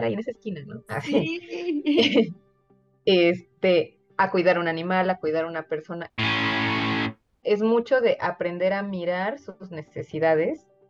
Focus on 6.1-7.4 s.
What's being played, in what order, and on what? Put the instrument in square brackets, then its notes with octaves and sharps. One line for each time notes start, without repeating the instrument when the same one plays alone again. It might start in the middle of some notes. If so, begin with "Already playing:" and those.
[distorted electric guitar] A2 C#4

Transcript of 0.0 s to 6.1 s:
ahí en esa esquina, ¿no? Así. Sí. este, a cuidar un animal, a cuidar una persona.